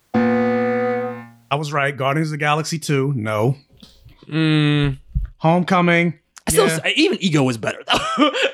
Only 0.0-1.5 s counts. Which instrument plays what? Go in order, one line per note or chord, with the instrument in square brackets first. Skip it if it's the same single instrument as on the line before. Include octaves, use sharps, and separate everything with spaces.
[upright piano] A#2 [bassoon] B3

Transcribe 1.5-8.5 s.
I was right. Guardians of the Galaxy two. No. Mm, Homecoming. I still, yeah. even Ego was better though.